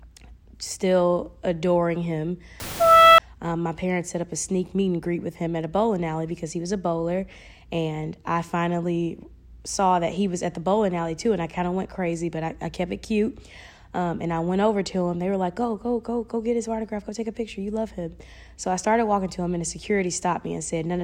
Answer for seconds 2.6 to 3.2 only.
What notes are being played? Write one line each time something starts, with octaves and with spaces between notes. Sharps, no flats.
E5